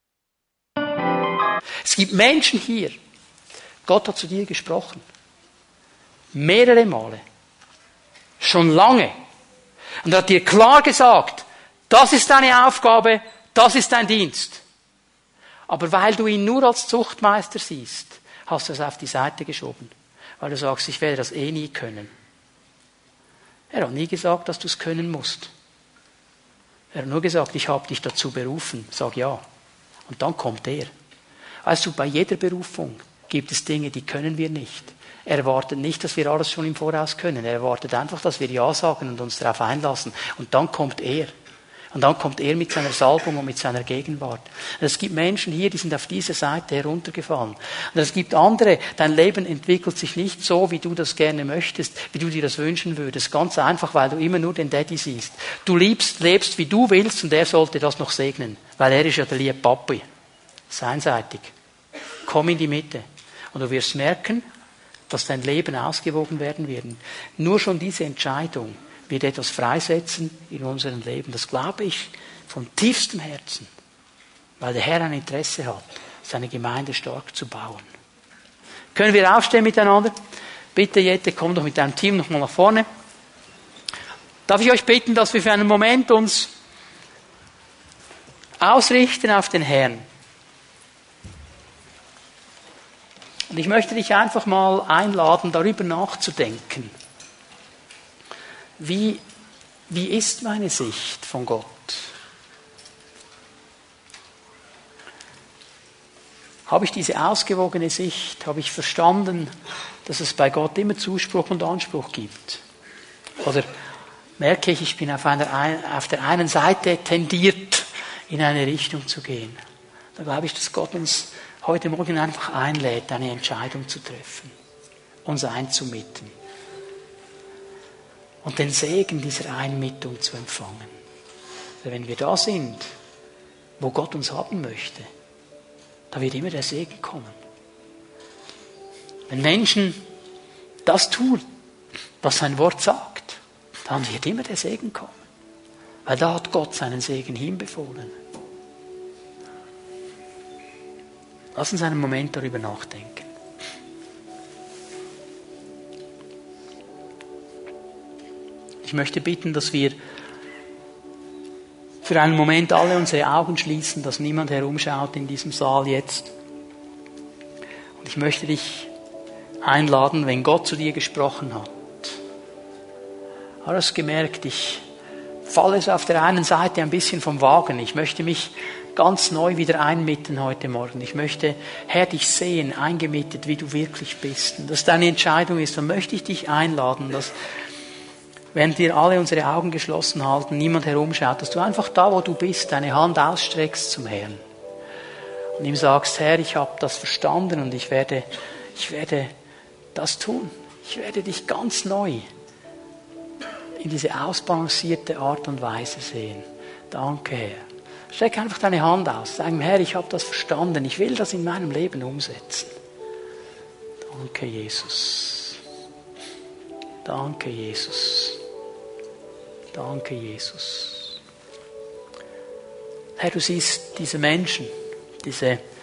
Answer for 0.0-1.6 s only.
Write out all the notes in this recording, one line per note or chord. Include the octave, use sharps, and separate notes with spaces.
D4
F3 C4 G4 B4
C6
D#5 E5 G#5 D6 D#6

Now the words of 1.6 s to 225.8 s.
es gibt Menschen hier, Gott hat zu dir gesprochen, mehrere Male, schon lange, und hat dir klar gesagt, das ist deine Aufgabe, das ist dein Dienst. Aber weil du ihn nur als Zuchtmeister siehst, hast du es auf die Seite geschoben. Weil du sagst, ich werde das eh nie können. Er hat nie gesagt, dass du es können musst. Er hat nur gesagt, ich habe dich dazu berufen. Sag ja. Und dann kommt er. Also bei jeder Berufung gibt es Dinge, die können wir nicht. Er erwartet nicht, dass wir alles schon im Voraus können. Er erwartet einfach, dass wir Ja sagen und uns darauf einlassen. Und dann kommt er. Und dann kommt er mit seiner Salbung und mit seiner Gegenwart. Und es gibt Menschen hier, die sind auf diese Seite heruntergefallen. Und es gibt andere, dein Leben entwickelt sich nicht so, wie du das gerne möchtest, wie du dir das wünschen würdest. Ganz einfach, weil du immer nur den Daddy siehst. Du liebst, lebst, wie du willst und er sollte das noch segnen. Weil er ist ja der liebe Papi. Seinseitig. Komm in die Mitte. Und du wirst merken, dass dein Leben ausgewogen werden wird. Nur schon diese Entscheidung wird etwas freisetzen in unserem Leben. Das glaube ich von tiefstem Herzen, weil der Herr ein Interesse hat, seine Gemeinde stark zu bauen. Können wir aufstehen miteinander? Bitte, Jette, komm doch mit deinem Team nochmal nach vorne. Darf ich euch bitten, dass wir für einen Moment uns ausrichten auf den Herrn? Und ich möchte dich einfach mal einladen, darüber nachzudenken. Wie, wie ist meine Sicht von Gott? Habe ich diese ausgewogene Sicht? Habe ich verstanden, dass es bei Gott immer Zuspruch und Anspruch gibt? Oder merke ich, ich bin auf, einer, auf der einen Seite tendiert, in eine Richtung zu gehen? Da glaube ich, dass Gott uns heute Morgen einfach einlädt, eine Entscheidung zu treffen, uns einzumitten und den Segen dieser Einmittung zu empfangen. Wenn wir da sind, wo Gott uns haben möchte, da wird immer der Segen kommen. Wenn Menschen das tun, was sein Wort sagt, dann wird immer der Segen kommen. Weil da hat Gott seinen Segen hinbefohlen. Lass uns einen Moment darüber nachdenken. Ich möchte bitten, dass wir für einen Moment alle unsere Augen schließen, dass niemand herumschaut in diesem Saal jetzt. Und ich möchte dich einladen, wenn Gott zu dir gesprochen hat. Hast gemerkt, ich falle es auf der einen Seite ein bisschen vom Wagen. Ich möchte mich ganz neu wieder einmitten heute Morgen. Ich möchte, Herr, dich sehen, eingemietet, wie du wirklich bist. Und dass deine Entscheidung ist, dann möchte ich dich einladen, dass während wir alle unsere Augen geschlossen halten, niemand herumschaut, dass du einfach da, wo du bist, deine Hand ausstreckst zum Herrn. Und ihm sagst, Herr, ich habe das verstanden und ich werde, ich werde das tun. Ich werde dich ganz neu in diese ausbalancierte Art und Weise sehen. Danke, Herr. Streck einfach deine Hand aus. Sag ihm, Herr, ich habe das verstanden. Ich will das in meinem Leben umsetzen. Danke, Jesus. Danke, Jesus. Danke, Jesus. Herr, du siehst diese Menschen, diese